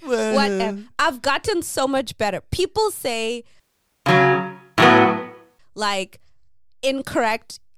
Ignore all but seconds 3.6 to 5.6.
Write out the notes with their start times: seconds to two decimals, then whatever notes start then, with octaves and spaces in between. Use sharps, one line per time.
4.06 C#3 F#3 C#4
4.78 A2 F#3 B3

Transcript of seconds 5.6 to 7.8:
like incorrect